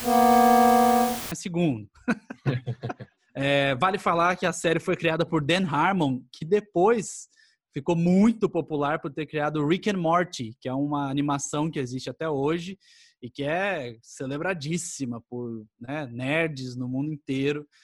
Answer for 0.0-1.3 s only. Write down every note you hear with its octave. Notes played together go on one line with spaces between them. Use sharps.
A#3 B3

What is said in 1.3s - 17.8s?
em segundo. é, vale falar que a série foi criada por Dan Harmon, que depois ficou muito popular por ter criado Rick and Morty, que é uma animação que existe até hoje e que é celebradíssima por né, nerds no mundo inteiro,